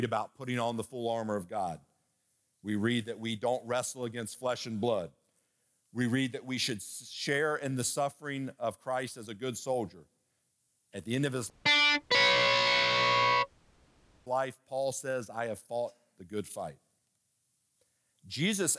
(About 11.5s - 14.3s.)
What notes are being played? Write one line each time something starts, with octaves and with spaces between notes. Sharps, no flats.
D4
B4 C#5